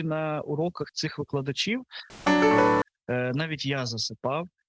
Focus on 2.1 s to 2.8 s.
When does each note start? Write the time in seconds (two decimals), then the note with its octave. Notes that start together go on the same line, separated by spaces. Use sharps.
2.26 F#3 D4
2.42 A4
2.51 A2
2.58 B4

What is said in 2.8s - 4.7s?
е, навіть я засипав,